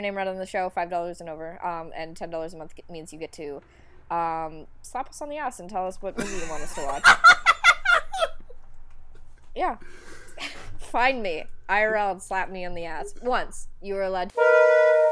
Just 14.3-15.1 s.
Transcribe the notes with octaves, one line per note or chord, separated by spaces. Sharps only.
A#4 B4 D#5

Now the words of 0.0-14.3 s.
name read on the show. Five dollars and over, um, and ten dollars a month means you get to um, slap us on the ass and tell us what movie you want us to watch. yeah, find me IRL and slap me on the ass once. You are allowed